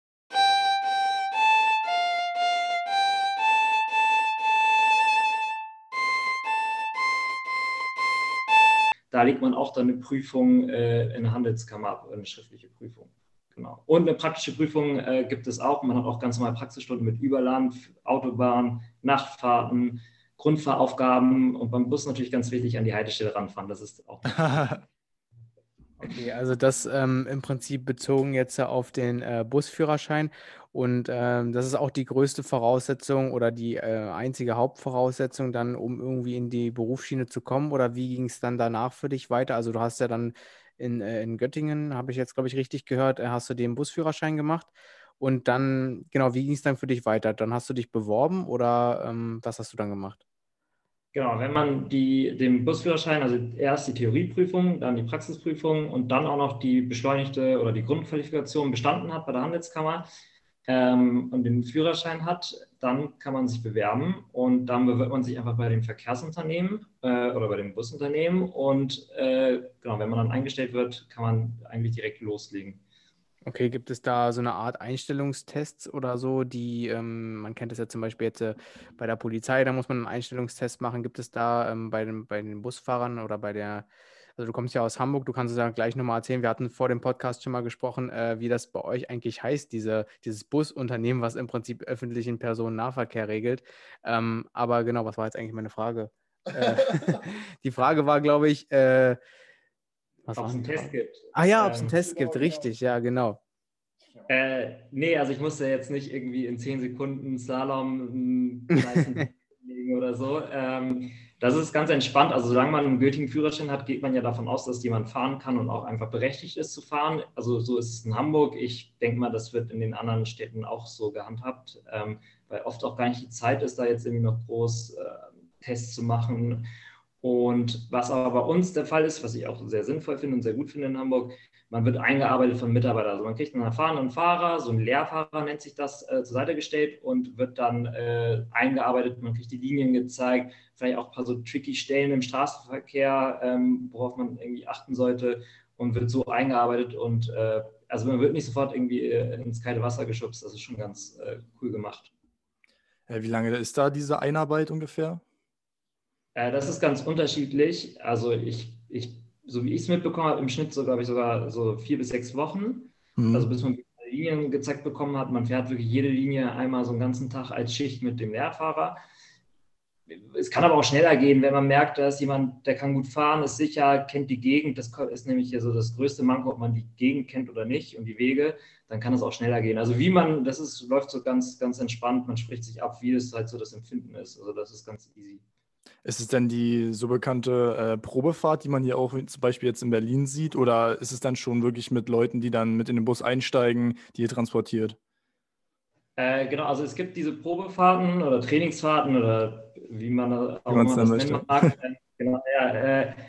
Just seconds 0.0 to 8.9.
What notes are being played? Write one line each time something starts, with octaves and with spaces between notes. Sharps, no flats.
G5
G5
A5
F5
F5
G5
A5
A5
A5
C6
A5
C6
C6
C6
A5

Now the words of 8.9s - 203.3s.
da legt man auch dann eine Prüfung äh, in der Handelskammer ab, eine schriftliche Prüfung. Genau. Und eine praktische Prüfung äh, gibt es auch. Man hat auch ganz normal Praxisstunden mit Überland, Autobahn, Nachtfahrten, Grundfahraufgaben und beim Bus natürlich ganz wichtig an die Haltestelle ranfahren. Das ist auch. okay, also das ähm, im Prinzip bezogen jetzt auf den äh, Busführerschein. Und ähm, das ist auch die größte Voraussetzung oder die äh, einzige Hauptvoraussetzung dann, um irgendwie in die Berufsschiene zu kommen. Oder wie ging es dann danach für dich weiter? Also du hast ja dann in, äh, in Göttingen, habe ich jetzt, glaube ich, richtig gehört, äh, hast du den Busführerschein gemacht. Und dann, genau, wie ging es dann für dich weiter? Dann hast du dich beworben oder ähm, was hast du dann gemacht? Genau, wenn man die, den Busführerschein, also erst die Theorieprüfung, dann die Praxisprüfung und dann auch noch die beschleunigte oder die Grundqualifikation bestanden hat bei der Handelskammer ähm, und den Führerschein hat, dann kann man sich bewerben und dann bewirbt man sich einfach bei dem Verkehrsunternehmen äh, oder bei dem Busunternehmen und äh, genau, wenn man dann eingestellt wird, kann man eigentlich direkt loslegen. Okay, gibt es da so eine Art Einstellungstests oder so, die, ähm, man kennt das ja zum Beispiel jetzt äh, bei der Polizei, da muss man einen Einstellungstest machen. Gibt es da ähm, bei, den, bei den Busfahrern oder bei der, also du kommst ja aus Hamburg, du kannst es ja gleich nochmal erzählen. Wir hatten vor dem Podcast schon mal gesprochen, äh, wie das bei euch eigentlich heißt, diese, dieses Busunternehmen, was im Prinzip öffentlichen Personennahverkehr regelt. Ähm, aber genau, was war jetzt eigentlich meine Frage? Äh, die Frage war, glaube ich, äh, was ob es einen Test gibt. Ah ja, ob es einen ähm, Test gibt, richtig, ja, genau. Äh, nee, also ich musste jetzt nicht irgendwie in 10 Sekunden Slalom legen oder so. Ähm, das ist ganz entspannt. Also solange man einen gültigen Führerschein hat, geht man ja davon aus, dass jemand fahren kann und auch einfach berechtigt ist zu fahren. Also so ist es in Hamburg. Ich denke mal, das wird in den anderen Städten auch so gehandhabt, ähm, weil oft auch gar nicht die Zeit ist, da jetzt irgendwie noch groß äh, Tests zu machen. Und was aber bei uns der Fall ist, was ich auch sehr sinnvoll finde und sehr gut finde in Hamburg, man wird eingearbeitet von Mitarbeitern. Also man kriegt einen erfahrenen Fahrer, so ein Lehrfahrer nennt sich das, äh, zur Seite gestellt und wird dann äh, eingearbeitet. Man kriegt die Linien gezeigt, vielleicht auch ein paar so tricky Stellen im Straßenverkehr, ähm, worauf man irgendwie achten sollte und wird so eingearbeitet. Und äh, also man wird nicht sofort irgendwie äh, ins kalte Wasser geschubst. Das ist schon ganz äh, cool gemacht. Wie lange ist da diese Einarbeit ungefähr? Äh, das ist ganz unterschiedlich. Also ich, ich so wie ich es mitbekommen habe, im Schnitt so, glaube ich, sogar so vier bis sechs Wochen. Mhm. Also bis man Linien gezeigt bekommen hat. Man fährt wirklich jede Linie einmal so einen ganzen Tag als Schicht mit dem Lehrfahrer. Es kann aber auch schneller gehen, wenn man merkt, da ist jemand, der kann gut fahren, ist sicher, kennt die Gegend. Das ist nämlich hier so das größte Manko, ob man die Gegend kennt oder nicht und die Wege, dann kann es auch schneller gehen. Also wie man, das ist, läuft so ganz, ganz entspannt, man spricht sich ab, wie es halt so das Empfinden ist. Also das ist ganz easy. Ist es denn die so bekannte äh, Probefahrt, die man hier auch zum Beispiel jetzt in Berlin sieht? Oder ist es dann schon wirklich mit Leuten, die dann mit in den Bus einsteigen, die ihr transportiert? Äh, genau, also es gibt diese Probefahrten oder Trainingsfahrten oder wie man auch wie immer das möchte. nennen mag. Äh, genau, ja, äh,